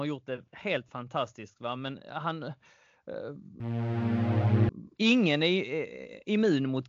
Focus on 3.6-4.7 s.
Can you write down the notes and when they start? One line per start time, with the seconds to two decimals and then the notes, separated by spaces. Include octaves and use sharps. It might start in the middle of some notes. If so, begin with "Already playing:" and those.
Already playing: A#2
3.86 G#2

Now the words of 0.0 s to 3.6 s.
har gjort det helt fantastiskt va. Men han Eh,